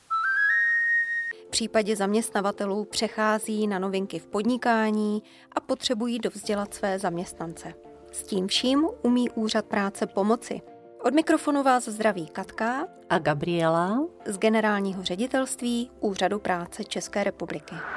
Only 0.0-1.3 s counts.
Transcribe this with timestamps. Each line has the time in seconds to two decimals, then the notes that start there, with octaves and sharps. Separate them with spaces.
0.11 E6
0.24 G6
0.37 G#6
0.50 A#6